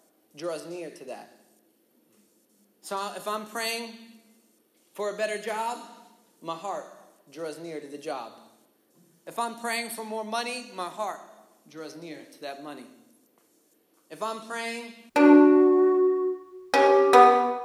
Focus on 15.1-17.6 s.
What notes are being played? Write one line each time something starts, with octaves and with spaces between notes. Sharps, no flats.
D4 F#4
C#4 G4
B3